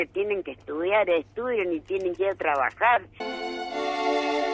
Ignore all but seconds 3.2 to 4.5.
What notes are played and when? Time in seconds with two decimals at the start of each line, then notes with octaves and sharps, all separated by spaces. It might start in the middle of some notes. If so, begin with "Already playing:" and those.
Already playing: A3 C4 F4 F#5
3.72 D4 F#4 A4 F5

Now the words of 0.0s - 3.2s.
tienen que estudiar, estudian y tienen que ir a trabajar